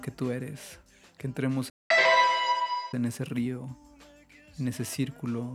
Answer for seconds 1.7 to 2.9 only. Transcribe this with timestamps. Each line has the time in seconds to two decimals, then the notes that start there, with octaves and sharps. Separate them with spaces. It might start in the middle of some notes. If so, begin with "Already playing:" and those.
1.91 E5
1.98 C5
2.05 B5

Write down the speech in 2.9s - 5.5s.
en ese río, en ese círculo